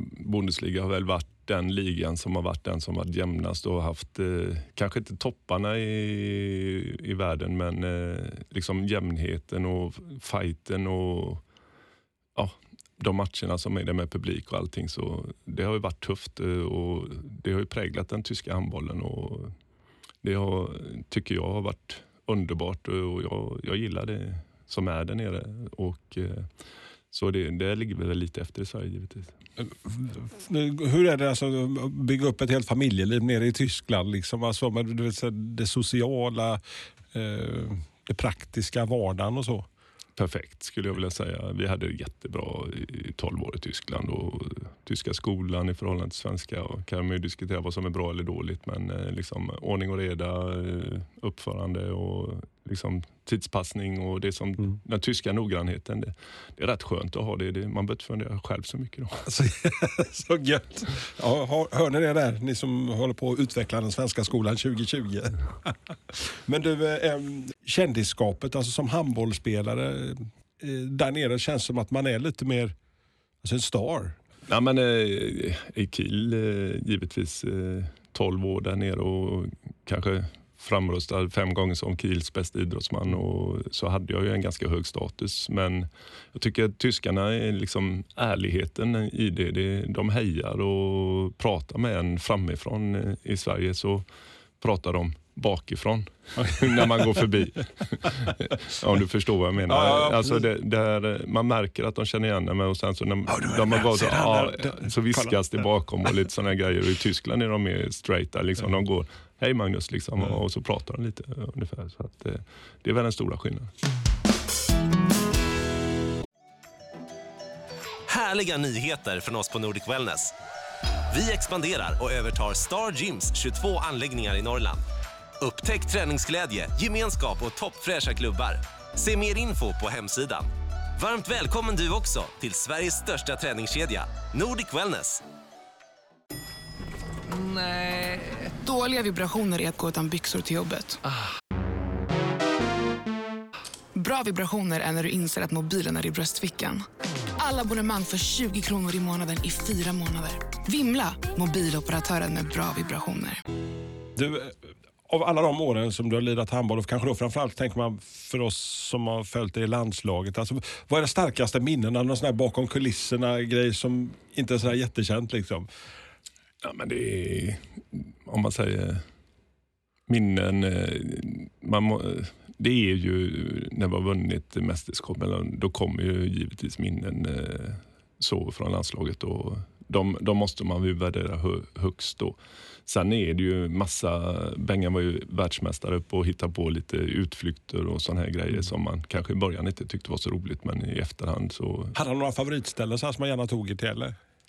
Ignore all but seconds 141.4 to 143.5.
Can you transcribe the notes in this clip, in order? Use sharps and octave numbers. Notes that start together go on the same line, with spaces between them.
C2 F#2
C#3 E3 F#3
D#4 G4 B4 D#5 E5
G#1 A#3 F4
A3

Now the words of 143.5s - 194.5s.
Bra vibrationer är när du inser att mobilen är i bröstfickan. Alla abonnemang för 20 kronor i månaden i fyra månader. Vimla! Mobiloperatören med bra vibrationer. Du, eh, av alla de åren som du har lirat handboll och kanske då framförallt tänker man för oss som har följt det i landslaget. Alltså, vad är det starkaste minnena? Någon sån här bakom kulisserna grej som inte är så här jättekänt liksom? Ja, men det är, om man säger minnen. eh, Man det är ju när vi har vunnit mästerskap, eller då kommer ju givetvis minnen eh, så från landslaget. Och de, de måste man ju värdera hö, högst då. Sen är det ju massa, Bengan var ju världsmästare på att hitta på lite utflykter och sådana här grejer som man kanske i början inte tyckte var så roligt men i efterhand så Hade han några favoritställen så här som man gärna tog er till eller?